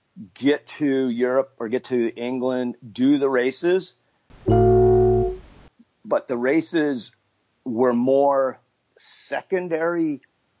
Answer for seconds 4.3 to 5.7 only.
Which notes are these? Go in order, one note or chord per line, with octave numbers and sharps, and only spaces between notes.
G1 A2 F#4 A4 F5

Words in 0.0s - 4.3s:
get to Europe or get to England, do the races,